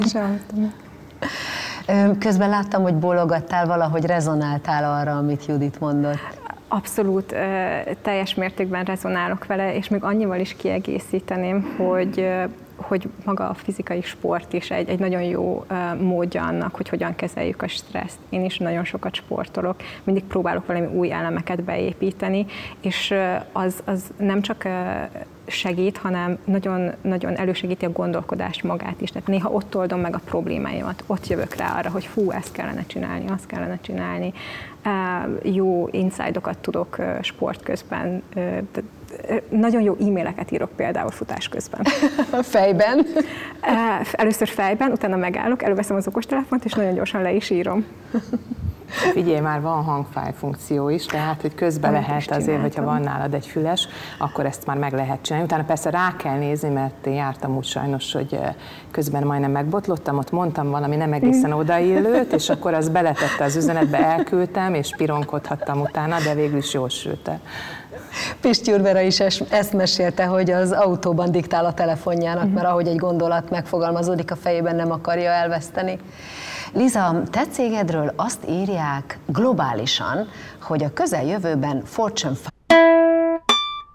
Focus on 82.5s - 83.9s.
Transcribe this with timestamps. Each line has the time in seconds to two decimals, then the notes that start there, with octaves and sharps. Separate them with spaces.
82.70 E4
83.49 D6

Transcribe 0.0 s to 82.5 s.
Sem. Közben láttam, hogy bólogattál, valahogy rezonáltál arra, amit Judit mondott. Abszolút teljes mértékben rezonálok vele, és még annyival is kiegészíteném, hogy hogy maga a fizikai sport is egy, egy nagyon jó módja annak, hogy hogyan kezeljük a stresszt. Én is nagyon sokat sportolok, mindig próbálok valami új elemeket beépíteni, és az, az nem csak segít, hanem nagyon, nagyon elősegíti a gondolkodást magát is. Tehát néha ott oldom meg a problémáimat, ott jövök rá arra, hogy fú, ezt kellene csinálni, azt kellene csinálni. Jó insidokat tudok sport közben, nagyon jó e-maileket írok például futás közben. fejben? Először fejben, utána megállok, előveszem az okostelefont, és nagyon gyorsan le is írom. Figyelj, már van hangfáj funkció is, tehát hogy közben Amit lehet azért, hogyha van nálad egy füles, akkor ezt már meg lehet csinálni. Utána persze rá kell nézni, mert én jártam úgy sajnos, hogy közben majdnem megbotlottam, ott mondtam valami nem egészen odaillőt, és akkor az beletette az üzenetbe, elküldtem, és pironkodhattam utána, de végül is jól sült Pisti Urbera is ezt mesélte, hogy az autóban diktál a telefonjának, uh-huh. mert ahogy egy gondolat megfogalmazódik a fejében, nem akarja elveszteni. Liza, te cégedről azt írják globálisan, hogy a közeljövőben Fortune